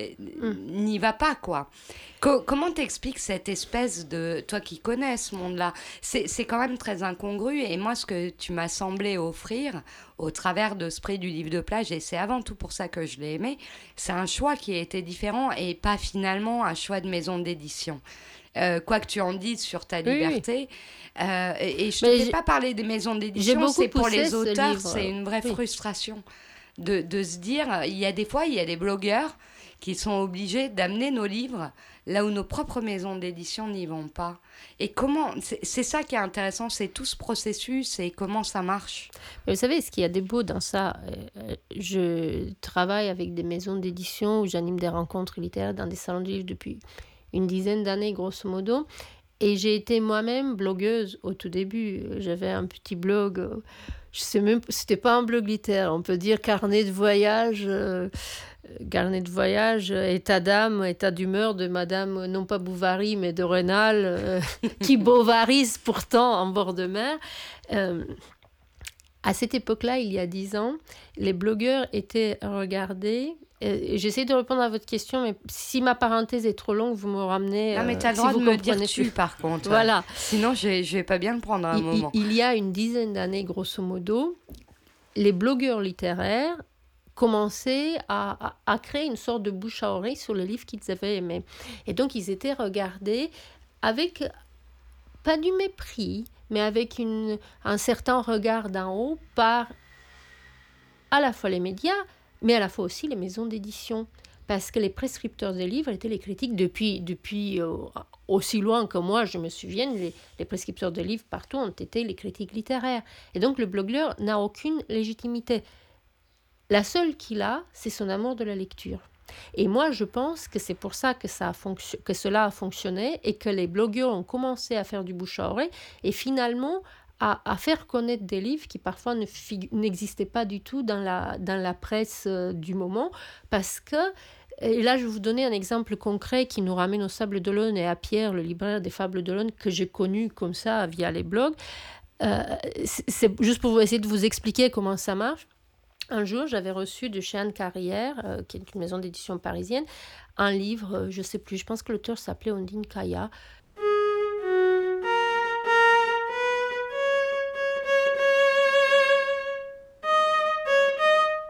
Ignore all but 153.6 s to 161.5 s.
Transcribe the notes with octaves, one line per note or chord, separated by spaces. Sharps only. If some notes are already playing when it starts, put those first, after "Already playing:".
G#4
F#4
A#4
A#4
B4
C#5
C#5
C#5
C#5
D#5
C#5
D#5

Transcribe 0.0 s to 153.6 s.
n'y va pas quoi. Co- comment t'expliques cette espèce de... Toi qui connais ce monde-là, c'est quand même très incongru et moi ce que tu m'as semblé offrir au travers de ce prix du livre de plage, et c'est avant tout pour ça que je l'ai aimé, c'est un choix qui a été différent et pas finalement un choix de maison d'édition. Euh, quoi que tu en dises sur ta Oui, oui. liberté. Euh, et et je ne t'ai pas parlé des maisons d'édition, c'est pour les auteurs, c'est une vraie Oui. frustration de, de se dire, il y a des fois, il y a des blogueurs qui sont obligés d'amener nos livres là où nos propres maisons d'édition n'y vont pas. Et comment, c'est ça qui est intéressant, c'est tout ce processus et comment ça marche. Vous savez, ce qu'il y a de beau dans ça, euh, je travaille avec des maisons d'édition où j'anime des rencontres littéraires dans des salons de livres depuis une dizaine d'années, grosso modo. Et j'ai été moi-même blogueuse au tout début. J'avais un petit blog, euh, je sais même, c'était pas un blog littéraire, on peut dire carnet de voyage, euh, euh, carnet de voyage, état d'âme, état d'humeur de Madame, non pas Bovary, mais de Rênal, euh, qui bovarise pourtant en bord de mer. À cette époque-là, il y a dix ans, les blogueurs étaient regardés. Euh, J'essaie de répondre à votre question, mais si ma parenthèse est trop longue, vous me ramenez. Non, mais euh, tu as le si droit de me dire tu, plus. par contre. Voilà. Sinon, je je vais pas bien le prendre à un Il, il- moment. il y a une dizaine d'années, grosso modo, les blogueurs littéraires commençaient à, à- à créer une sorte de bouche à oreille sur les livres qu'ils avaient aimés. Et donc, ils étaient regardés avec pas du mépris, mais avec une, un certain regard d'en haut par à la fois les médias, mais à la fois aussi les maisons d'édition. Parce que les prescripteurs des livres étaient les critiques depuis, depuis euh, aussi loin que moi, je me souviens, les, les prescripteurs de livres partout ont été les critiques littéraires. Et donc le blogueur n'a aucune légitimité. La seule qu'il a, c'est son amour de la lecture. Et moi, je pense que c'est pour ça que, ça a que cela a fonctionné et que les blogueurs ont commencé à faire du bouche à oreille et finalement à, faire connaître des livres qui parfois n'existaient pas du tout dans la, dans la presse euh, du moment parce que et là, je vais vous donner un exemple concret qui nous ramène au Sable d'Olonne et à Pierre, le libraire des Fables d'Olonne, que j'ai connu comme ça via les blogs. Euh, c'est juste pour vous essayer de vous expliquer comment ça marche. Un jour, j'avais reçu de chez Anne Carrière, euh, qui est une maison d'édition parisienne, un livre, euh, je sais plus, je pense que l'auteur s'appelait Ondine Kaya.